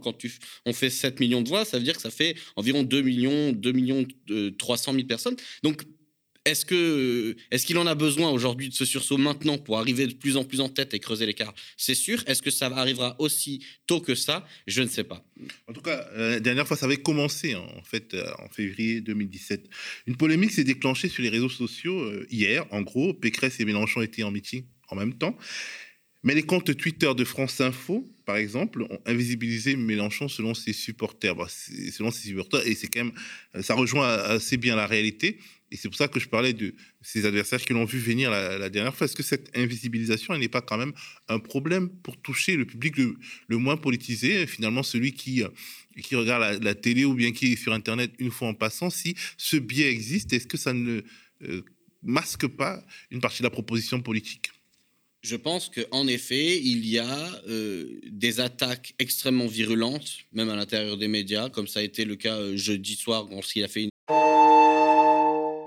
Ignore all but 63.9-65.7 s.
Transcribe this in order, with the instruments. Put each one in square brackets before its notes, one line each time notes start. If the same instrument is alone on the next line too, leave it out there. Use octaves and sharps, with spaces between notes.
[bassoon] D#3 [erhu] A5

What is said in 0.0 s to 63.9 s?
Quand tu, on fait 7 millions de voix, ça veut dire que ça fait environ 2 millions, 2 millions 300 000 personnes. Donc, est-ce que est-ce qu'il en a besoin aujourd'hui de ce sursaut maintenant pour arriver de plus en plus en tête et creuser l'écart? C'est sûr. Est-ce que ça arrivera aussi tôt que ça? Je ne sais pas. En tout cas, euh, la dernière fois, ça avait commencé hein, en fait euh, en février 2017. Une polémique s'est déclenchée sur les réseaux sociaux euh, hier. En gros, Pécresse et Mélenchon étaient en meeting en même temps. Mais les comptes Twitter de France Info, par exemple, ont invisibilisé Mélenchon selon ses supporters. selon ses supporters, et c'est quand même, ça rejoint assez bien la réalité. Et c'est pour ça que je parlais de ses adversaires qui l'ont vu venir la, dernière fois. Est-ce que cette invisibilisation, n'est pas quand même un problème pour toucher le public le, moins politisé, finalement celui qui, qui regarde la, télé ou bien qui est sur Internet une fois en passant? Si ce biais existe, est-ce que ça ne euh, masque pas une partie de la proposition politique? Je pense qu'en effet, il y a euh, des attaques extrêmement virulentes, même à l'intérieur des médias, comme ça a été le cas euh, jeudi soir lorsqu'il a fait une